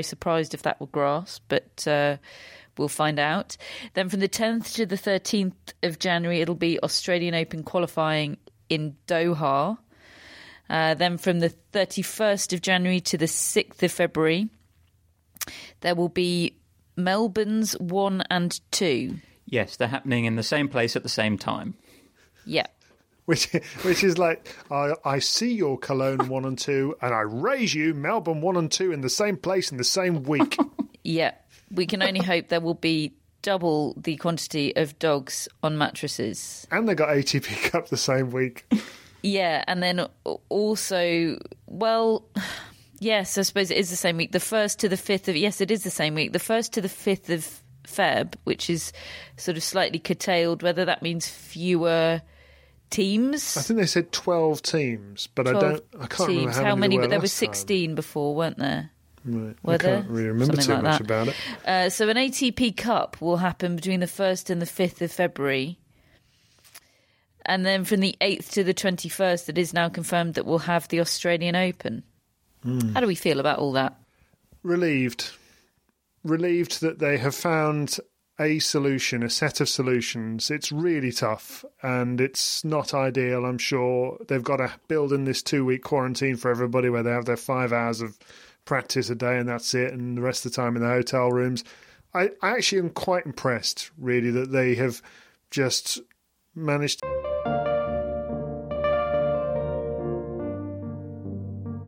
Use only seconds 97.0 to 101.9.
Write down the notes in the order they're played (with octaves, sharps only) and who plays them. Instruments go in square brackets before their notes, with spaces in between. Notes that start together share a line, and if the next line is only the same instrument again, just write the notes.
[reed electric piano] D2 C5
D5
D3 A#3 F5
D5
D2
D3 A#3
D2 D5
D5
F5
D3 A#3 D5
C5
D2 A#4
D3 A#3 F4
G2 D4
D3 A#3
G2
D3 A#3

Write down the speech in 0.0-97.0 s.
surprised if that were grass, but uh, we'll find out. Then from the 10th to the 13th of January, it'll be Australian Open qualifying in Doha. Uh, then from the 31st of January to the 6th of February, there will be Melbourne's 1 and 2. yes, they're happening in the same place at the same time. Yeah. Which, which is like, I, I see your Cologne 1 and 2, and I raise you Melbourne 1 and 2 in the same place in the same week. Yeah, we can only hope there will be double the quantity of dogs on mattresses. and they got ATP Cup the same week. Yeah, and then also, well, yes, I suppose it is the same week. The first to the fifth of yes, it is the same week. The first to the fifth of Feb, which is sort of slightly curtailed. Whether that means fewer teams. I think they said 12 teams, but I don't, I can't remember teams. how, many, But there were last time. sixteen before, weren't there? Right. Were I can't really remember Something too like much that. about it. Uh, so an ATP Cup will happen between the 1st and the 5th of February. And then from the 8th to the 21st, it is now confirmed that we'll have the Australian Open. Hmm. How do we feel about all that? Relieved. Relieved that they have found a solution, a set of solutions. It's really tough and it's not ideal, I'm sure. They've got to build in this two week quarantine for everybody where they have their five hours of practice a day and that's it, and the rest of the time in the hotel rooms. I, I actually am quite impressed, really, that they have just managed